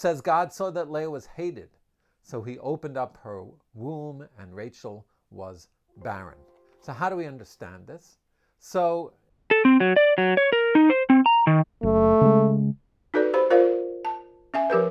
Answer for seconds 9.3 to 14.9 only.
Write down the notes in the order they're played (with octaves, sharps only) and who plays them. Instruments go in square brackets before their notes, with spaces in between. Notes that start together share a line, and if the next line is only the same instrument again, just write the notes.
[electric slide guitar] A4
C4
F#3
D5
F#3
C#5
A#4
D#4
C5
C4
A#5
D#3
[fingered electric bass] F#1 [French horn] A3
[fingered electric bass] C#3 G#3
[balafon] D#4 F#4 A4 B4 D5
G4 C5 B5
F4 A#4 C5 D5 F5
A5
C#4 E5 G#5
F3 G4 A#4 B4